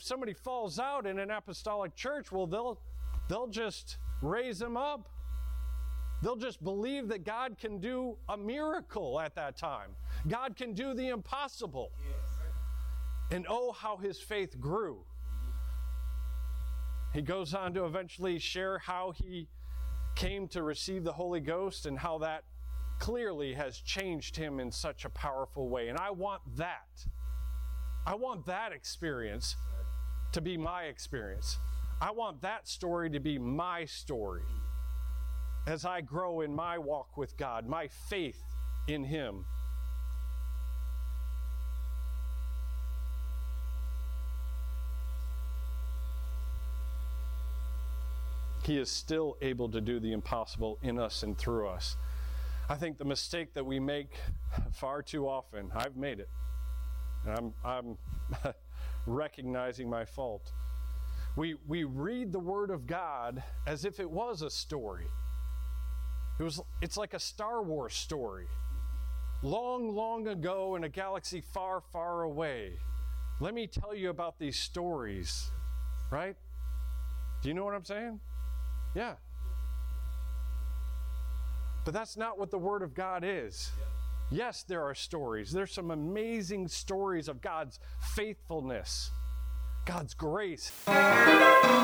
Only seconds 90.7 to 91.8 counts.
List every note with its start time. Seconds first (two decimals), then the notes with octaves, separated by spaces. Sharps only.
90.87 G3 C#4
91.10 A2 A#3
91.26 D#4 G4 B4
91.39 C5 E5
91.63 A#3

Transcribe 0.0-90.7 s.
somebody falls out in an apostolic church, well, they'll they'll just raise them up They'll just believe that God can do a miracle at that time. God can do the impossible. And oh, how his faith grew. He goes on to eventually share how he came to receive the Holy Ghost and how that clearly has changed him in such a powerful way. And I want that. I want that experience to be my experience. I want that story to be my story as I grow in my walk with God, my faith in Him. He is still able to do the impossible in us and through us. I think the mistake that we make far too often, I've made it, I'm, I'm recognizing my fault. We, we read the Word of God as if it was a story. It was, it's like a Star Wars story. Long, long ago in a galaxy far, far away. Let me tell you about these stories, right? Do you know what I'm saying? Yeah. But that's not what the Word of God is. Yes, there are stories. There's some amazing stories of God's faithfulness, God's grace,